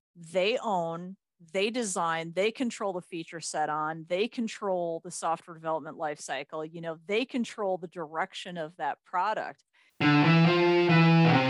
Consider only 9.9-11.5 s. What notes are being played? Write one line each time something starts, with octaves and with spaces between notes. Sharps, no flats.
D3
E3
F3
E3
B2
C3